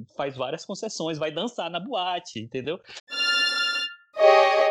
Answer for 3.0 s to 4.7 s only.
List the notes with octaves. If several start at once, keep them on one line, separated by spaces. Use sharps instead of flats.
F6 A6
G4 G#4 C#5 D#5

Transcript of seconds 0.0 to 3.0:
faz várias concessões, vai dançar na boate, entendeu?